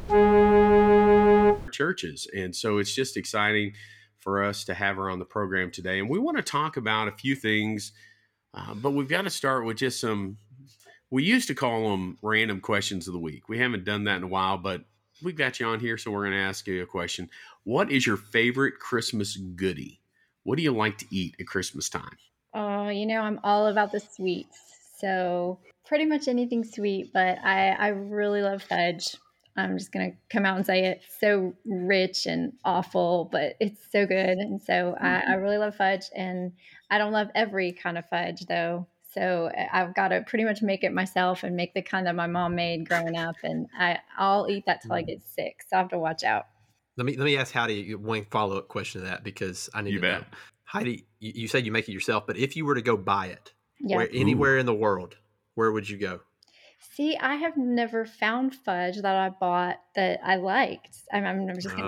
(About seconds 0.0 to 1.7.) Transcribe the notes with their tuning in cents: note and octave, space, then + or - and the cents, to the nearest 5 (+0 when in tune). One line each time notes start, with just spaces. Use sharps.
G#3 -20 G#4 +0